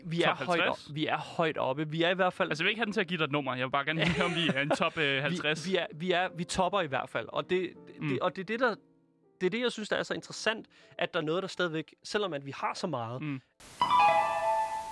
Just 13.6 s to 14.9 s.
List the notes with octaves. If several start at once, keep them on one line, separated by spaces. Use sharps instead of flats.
B5
D6
G#5
E5
A5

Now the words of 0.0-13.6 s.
vi, er top højt op, vi er højt oppe. Vi er i hvert fald... Altså, jeg vil ikke have den til at give dig et nummer. Jeg vil bare gerne høre, om vi er en top øh, 50. Vi, vi, er, vi, er, vi topper i hvert fald. Og det, det, Mm. det, og det er det, der... Det er det, jeg synes, der er så interessant, at der er noget, der stadigvæk, selvom at vi har så meget, Mm.